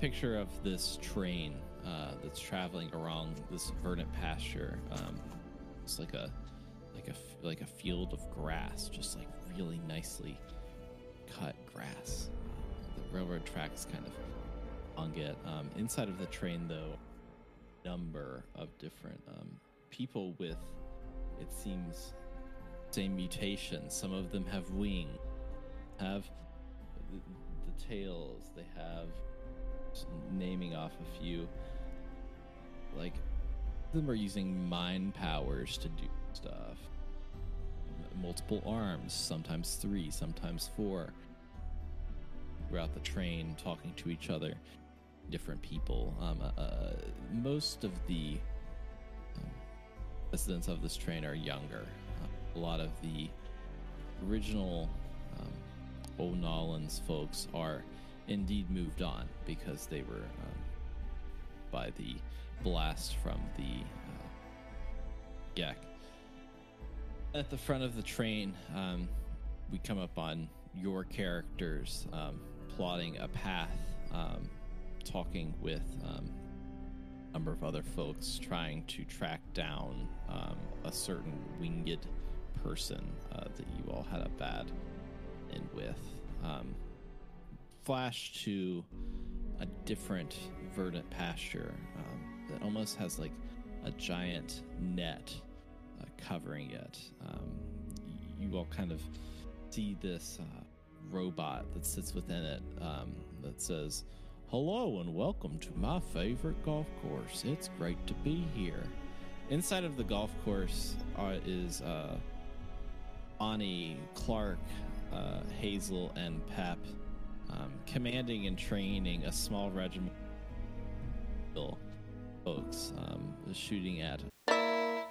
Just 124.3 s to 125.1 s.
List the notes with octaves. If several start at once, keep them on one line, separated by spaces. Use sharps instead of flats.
A#3 E4 D5 E5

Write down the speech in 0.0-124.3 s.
picture of this train uh, that's traveling around this verdant pasture. Um, it's like a like a like a field of grass, just like really nicely cut grass. The railroad tracks kind of on it. Um, inside of the train, though, number of different um, people with, it seems, same mutation. Some of them have wing, have the, the tails. They have naming off a few. Like them are using mind powers to do stuff. Multiple arms, sometimes three, sometimes four. Throughout the train, talking to each other different people. Um, uh, uh, most of the um, residents of this train are younger. Uh, a lot of the original um, Old Nawlins folks are indeed moved on because they were um, by the blast from the uh, yak. At the front of the train, um, we come up on your characters um, plotting a path, talking with um, a number of other folks, trying to track down um, a certain winged person uh, that you all had a bad in with. Um, flash to a different verdant pasture um, that almost has like a giant net uh, covering it. Um, you all kind of see this uh, robot that sits within it um, that says, Hello and welcome to my favorite golf course. It's great to be here. Inside of the golf course uh, is uh, Clark, uh, Hazel, and Pep um, commanding and training a small regiment of folks, um, shooting at